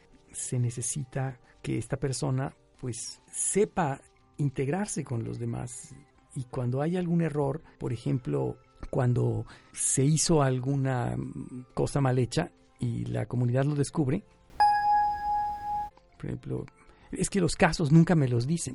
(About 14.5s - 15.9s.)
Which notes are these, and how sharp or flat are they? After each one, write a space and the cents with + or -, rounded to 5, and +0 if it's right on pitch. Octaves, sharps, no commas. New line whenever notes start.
G#5 +0